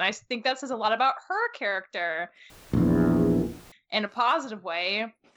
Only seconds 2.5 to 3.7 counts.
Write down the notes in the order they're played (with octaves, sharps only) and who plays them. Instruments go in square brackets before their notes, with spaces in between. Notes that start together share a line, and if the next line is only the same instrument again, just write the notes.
[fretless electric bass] A#1 E2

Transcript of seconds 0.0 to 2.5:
I think that says a lot about her character